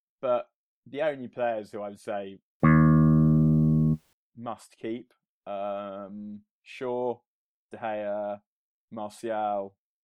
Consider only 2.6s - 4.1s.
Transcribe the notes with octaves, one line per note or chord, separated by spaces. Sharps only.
D#2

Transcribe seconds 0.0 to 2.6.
But the only players who I would say